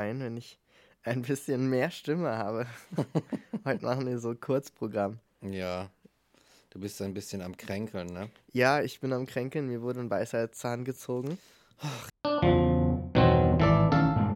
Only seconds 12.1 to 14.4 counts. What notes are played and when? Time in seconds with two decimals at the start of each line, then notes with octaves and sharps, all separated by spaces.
12.25 D4
12.42 E2 C#3 F3 F#3
13.15 E2 G2 B2 D#3 F#3 C4
13.60 G#1 E3 A4 D5
13.92 A1 D#3 C#4 A4 F5
14.16 G2 G#3 A#3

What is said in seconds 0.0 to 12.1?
ein, wenn ich ein bisschen mehr Stimme habe. Heute machen wir so Kurzprogramm. Ja. Du bist ein bisschen am Kränkeln, ne? Ja, ich bin am Kränkeln, mir wurde ein Weisheitszahn gezogen. Ach